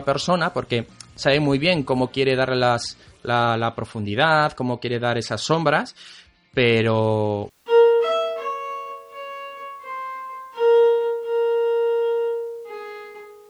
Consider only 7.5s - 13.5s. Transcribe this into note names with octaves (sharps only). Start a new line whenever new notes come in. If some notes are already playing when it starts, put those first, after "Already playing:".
A#4
E5
C#5
C#5
C5
A#4
A#4
G#4